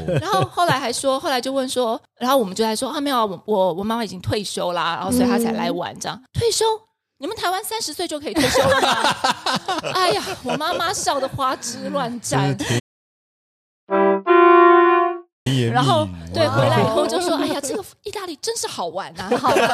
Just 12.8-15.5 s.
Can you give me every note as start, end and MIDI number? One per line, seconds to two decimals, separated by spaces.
13.90 14.13 55
13.90 14.13 64
14.27 15.14 65
14.27 15.14 66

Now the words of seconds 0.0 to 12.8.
然后后来还说，后来就问说，然后我们就在说啊，没有啊，我我我妈妈已经退休啦，然后所以她才来玩这样。退休？你们台湾三十岁就可以退休了吗？哎呀，我妈妈笑得花枝乱颤。